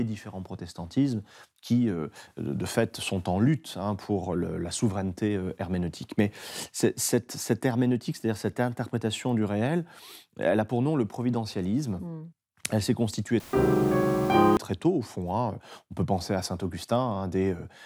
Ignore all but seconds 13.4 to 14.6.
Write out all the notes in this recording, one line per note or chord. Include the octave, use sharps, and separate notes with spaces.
C#2 C3 D#3 F#3 G4
C#5
G#2 F3 G#3 G5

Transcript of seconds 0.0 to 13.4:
différents protestantismes, qui euh, de fait sont en lutte hein, pour la souveraineté euh, herméneutique. Mais cette, cette herméneutique, c'est-à-dire cette interprétation du réel, elle a pour nom le providentialisme. Mm. Elle s'est constituée